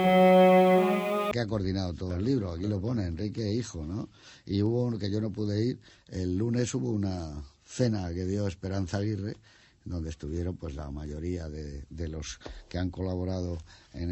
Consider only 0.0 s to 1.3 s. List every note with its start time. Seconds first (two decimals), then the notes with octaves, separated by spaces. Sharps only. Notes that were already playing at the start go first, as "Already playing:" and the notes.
Already playing: F#3
0.79 G#3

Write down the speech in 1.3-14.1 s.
que ha coordinado todo el libro, aquí lo pone, Enrique Hijo, ¿no? Y hubo uno que yo no pude ir, el lunes hubo una cena que dio Esperanza Aguirre, donde estuvieron pues la mayoría de, de los que han colaborado en